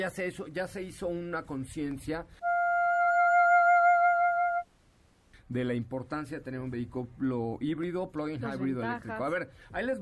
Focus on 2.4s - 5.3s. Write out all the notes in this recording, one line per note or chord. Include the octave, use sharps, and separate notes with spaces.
F5 F6